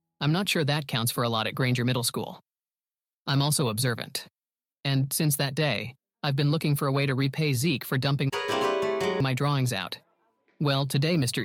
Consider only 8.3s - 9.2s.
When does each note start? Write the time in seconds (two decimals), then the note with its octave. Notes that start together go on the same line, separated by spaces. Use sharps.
8.32 G#4 A#4 B4 C#5 F#5 A#5
8.48 G3 A#3 C4 D4 E4 G4
8.61 E4 G4 B4 C#5 C6
8.82 A3
9.00 F#3 G#3